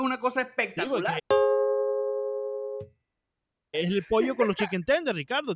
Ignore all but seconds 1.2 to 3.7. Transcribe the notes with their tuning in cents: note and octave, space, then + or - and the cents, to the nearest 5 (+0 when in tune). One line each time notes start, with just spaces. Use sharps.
G#4 +5 C5 +45